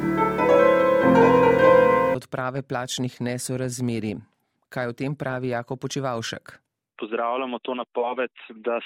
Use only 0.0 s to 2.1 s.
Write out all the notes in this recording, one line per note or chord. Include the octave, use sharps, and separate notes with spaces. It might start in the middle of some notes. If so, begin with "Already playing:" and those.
Already playing: D2 D3 F#3 E4
A4
B4
C#5
C5
C5
D2 C3 F3 C5
A#4
B4
A#4
C5
B4